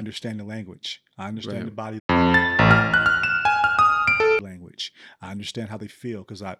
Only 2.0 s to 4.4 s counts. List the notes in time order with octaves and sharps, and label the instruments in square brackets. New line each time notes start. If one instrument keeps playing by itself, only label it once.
[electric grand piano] F2
A6
A1
F6
F#6
F6
E7
G#5
F6
D#6
D7
A4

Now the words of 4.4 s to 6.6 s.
language. I understand how they feel because I,